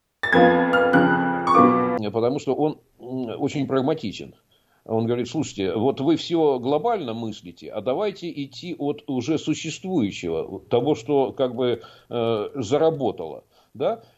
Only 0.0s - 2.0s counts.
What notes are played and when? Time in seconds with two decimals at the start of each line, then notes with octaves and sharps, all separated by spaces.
0.23 A6
0.32 F2 F3 B3 F4 G#6
0.73 F6
0.93 F2 C#3 F3 F#6
1.47 C#6
1.55 B2 F#3 B3 F4 D6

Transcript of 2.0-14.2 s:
Потому что он очень прагматичен. Он говорит, слушайте, вот вы все глобально мыслите, а давайте идти от уже существующего, того, что как бы э, заработало. Да?